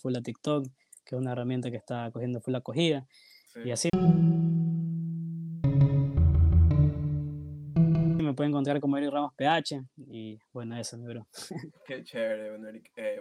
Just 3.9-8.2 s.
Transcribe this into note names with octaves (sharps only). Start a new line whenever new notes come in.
F#3
E3
C#3
C#3
E2
E2
E2
D3
E3
E3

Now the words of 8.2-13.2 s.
me pueden encontrar como Eric Ramos PH. Y bueno, eso, mi bro. Qué chévere, bueno, Eric. Eh,